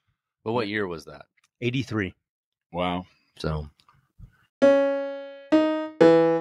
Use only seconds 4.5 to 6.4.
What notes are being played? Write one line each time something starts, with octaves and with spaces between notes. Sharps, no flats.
C#4
D#4
E3